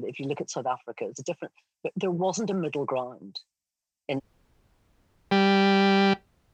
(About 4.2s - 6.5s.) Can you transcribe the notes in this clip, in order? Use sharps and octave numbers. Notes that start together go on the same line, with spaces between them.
G3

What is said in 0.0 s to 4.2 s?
if you look at South Africa, it's a different, but there wasn't a middle ground in